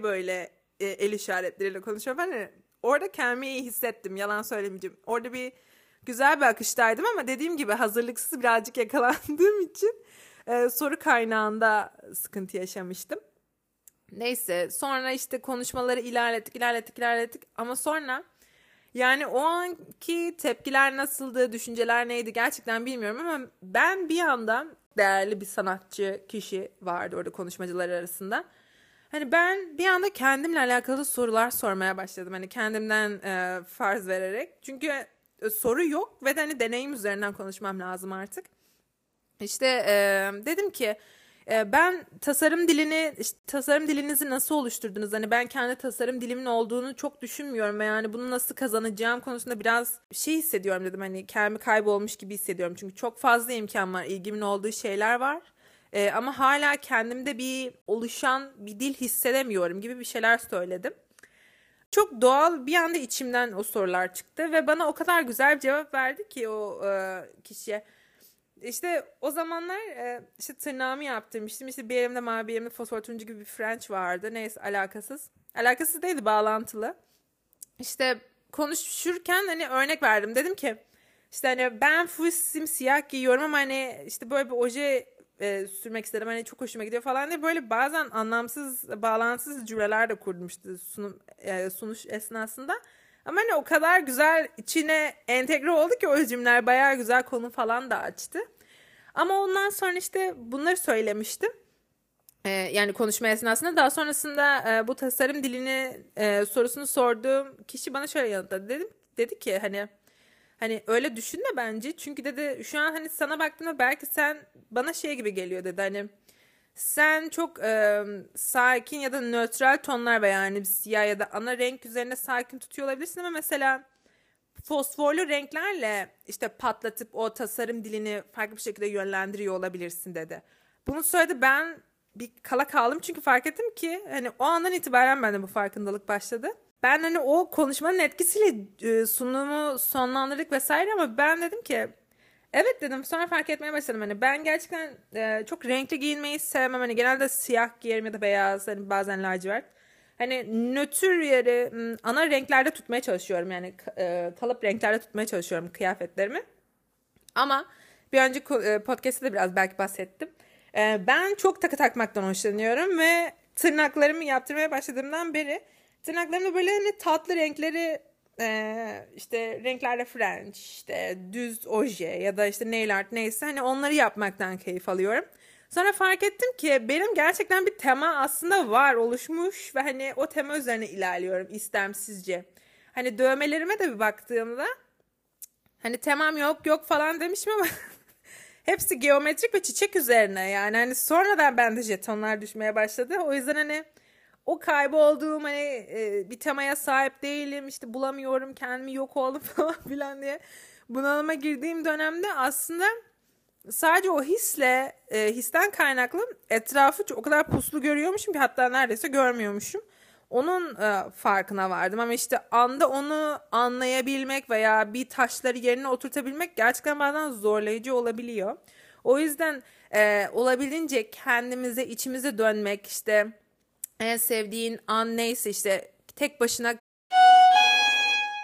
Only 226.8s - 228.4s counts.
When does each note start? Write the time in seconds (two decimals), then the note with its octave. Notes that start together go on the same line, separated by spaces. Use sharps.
227.12 F#5
227.53 G#5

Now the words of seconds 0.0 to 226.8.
böyle e, el işaretleriyle konuşuyorum. Hani orada kendimi iyi hissettim yalan söylemeyeceğim. Orada bir güzel bir akıştaydım ama dediğim gibi hazırlıksız birazcık yakalandığım için e, soru kaynağında sıkıntı yaşamıştım. Neyse sonra işte konuşmaları ilerlettik ilerlettik ilerlettik ama sonra yani o anki tepkiler nasıldı, düşünceler neydi gerçekten bilmiyorum ama ben bir anda değerli bir sanatçı kişi vardı orada konuşmacılar arasında. Hani ben bir anda kendimle alakalı sorular sormaya başladım. Hani kendimden e, farz vererek. Çünkü soru yok ve de hani deneyim üzerinden konuşmam lazım artık. İşte e, dedim ki e, ben tasarım dilini işte, tasarım dilinizi nasıl oluşturdunuz? Hani ben kendi tasarım dilimin olduğunu çok düşünmüyorum ve yani bunu nasıl kazanacağım konusunda biraz şey hissediyorum dedim. Hani kendimi kaybolmuş gibi hissediyorum. Çünkü çok fazla imkan var. ilgimin olduğu şeyler var. E, ama hala kendimde bir oluşan bir dil hissedemiyorum gibi bir şeyler söyledim. Çok doğal bir anda içimden o sorular çıktı ve bana o kadar güzel bir cevap verdi ki o e, kişiye. İşte o zamanlar e, işte tırnağımı yaptırmıştım. İşte bir elimde mavi bir elimde fosfor turuncu gibi bir French vardı. Neyse alakasız. Alakasız değildi bağlantılı. İşte konuşurken hani örnek verdim. Dedim ki işte hani ben full simsiyah giyiyorum ama hani işte böyle bir oje e, sürmek istedim. Hani çok hoşuma gidiyor falan diye böyle bazen anlamsız, bağlantısız cümleler de kurmuştu sunum, e, sunuş esnasında. Ama hani o kadar güzel içine entegre oldu ki o cümleler bayağı güzel konu falan da açtı. Ama ondan sonra işte bunları söylemiştim. Ee, yani konuşma esnasında daha sonrasında e, bu tasarım dilini e, sorusunu sorduğum kişi bana şöyle yanıtladı. Dedim, dedi ki hani Hani öyle düşünme bence. Çünkü dedi şu an hani sana baktığımda belki sen bana şey gibi geliyor dedi. Hani sen çok e, sakin ya da nötral tonlar veya yani siyah ya da ana renk üzerine sakin tutuyor olabilirsin ama mesela fosforlu renklerle işte patlatıp o tasarım dilini farklı bir şekilde yönlendiriyor olabilirsin dedi. bunu söyledi ben bir kala kaldım çünkü fark ettim ki hani o andan itibaren bende bu farkındalık başladı. Ben hani o konuşmanın etkisiyle e, sunumu sonlandırdık vesaire ama ben dedim ki evet dedim sonra fark etmeye başladım hani ben gerçekten e, çok renkli giyinmeyi sevmem hani genelde siyah giyerim ya da beyaz hani bazen lacivert. Hani nötr yeri ana renklerde tutmaya çalışıyorum yani e, kalıp renklerde tutmaya çalışıyorum kıyafetlerimi. Ama bir önceki podcast'te de biraz belki bahsettim. Ben çok takı takmaktan hoşlanıyorum ve tırnaklarımı yaptırmaya başladığımdan beri tırnaklarımda böyle hani tatlı renkleri e, işte renklerle French, işte düz oje ya da işte nail art neyse hani onları yapmaktan keyif alıyorum. Sonra fark ettim ki benim gerçekten bir tema aslında var oluşmuş ve hani o tema üzerine ilerliyorum istemsizce. Hani dövmelerime de bir baktığımda hani temam yok yok falan demişim ama hepsi geometrik ve çiçek üzerine yani hani sonradan bende jetonlar düşmeye başladı. O yüzden hani o kaybolduğum hani e, bir temaya sahip değilim işte bulamıyorum kendimi yok oldum falan filan diye bunalıma girdiğim dönemde aslında sadece o hisle e, histen kaynaklı etrafı o kadar puslu görüyormuşum ki hatta neredeyse görmüyormuşum. Onun e, farkına vardım ama işte anda onu anlayabilmek veya bir taşları yerine oturtabilmek gerçekten bazen zorlayıcı olabiliyor. O yüzden e, olabildiğince kendimize içimize dönmek işte en sevdiğin an neyse işte tek başına